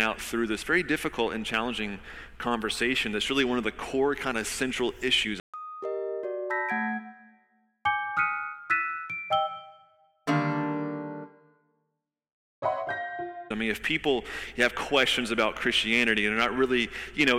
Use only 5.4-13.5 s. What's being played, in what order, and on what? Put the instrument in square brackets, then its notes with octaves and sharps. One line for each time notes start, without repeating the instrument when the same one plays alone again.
[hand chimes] D#6
G4 A#4 D#5
F#4 D5
A5 B5 E6 G6 A#6 B6
A3 F#5 G#6 D7
[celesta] G#5 D6 G6 C#7 G7
D#6 F6 F#6 B6 C#7 D#7
E6 F#6 A6 B6 D#7 E7
D7
D#5 G5 E6 G7
[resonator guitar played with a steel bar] D3 D#3 G3 A#3 D4
[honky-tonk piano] C#5 D#5 E5 F#5 B5 C6
F5 G6 A#6
F4